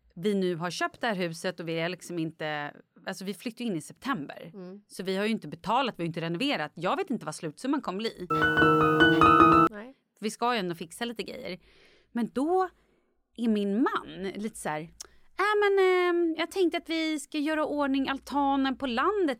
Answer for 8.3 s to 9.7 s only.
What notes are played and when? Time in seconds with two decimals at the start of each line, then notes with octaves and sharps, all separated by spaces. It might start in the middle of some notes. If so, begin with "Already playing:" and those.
Already playing: D#3 E6
8.42 F#6
8.57 F#6
8.61 D#3 E6
8.81 D#6
9.00 E3 F#6
9.21 D#6
9.26 E6
9.39 E3 D#6
9.52 E6